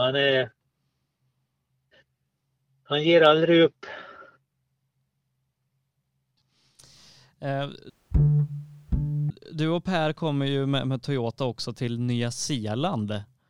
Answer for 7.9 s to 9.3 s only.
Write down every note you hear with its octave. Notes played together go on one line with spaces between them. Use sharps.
D3
D3